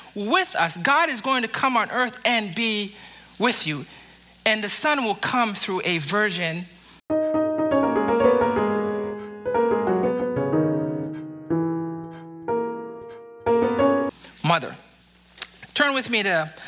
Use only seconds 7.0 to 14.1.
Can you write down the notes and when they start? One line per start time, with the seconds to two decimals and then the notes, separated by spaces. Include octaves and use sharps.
7.10 D#4 D#5
7.34 D#4 D#5
7.58 D#4 D#5
7.71 C#4 C#5
7.83 A#3 A#4
7.96 G#3 G#4
8.08 A#3 A#4
8.20 C#5
8.24 B3 B4
8.41 A#3 A#4
8.56 G#3 G#4
9.46 B4
9.54 A#3 A#4
9.71 G#3 G#4
9.87 F#3 F#4
10.03 B3
10.20 B3
10.36 C#3 C#4
10.52 D#3 D#4
11.50 E3 E4
12.48 A#3 A#4
13.46 A#3 A#4
13.62 B3 B4
13.79 C#4 C#5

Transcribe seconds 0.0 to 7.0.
with us. God is going to come on earth and be with you. And the son will come through a virgin